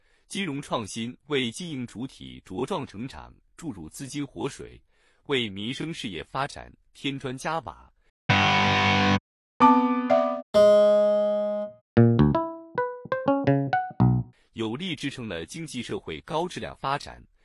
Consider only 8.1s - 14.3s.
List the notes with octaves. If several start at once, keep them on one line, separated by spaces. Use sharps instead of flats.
G2 B3
B3 C4 A5 D6
D5 E5 F#5
G#3
A#2
D2
E4
B4
C5
C#4
C#3
F#5
B1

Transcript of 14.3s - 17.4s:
有力支撑了经济社会高质量发展，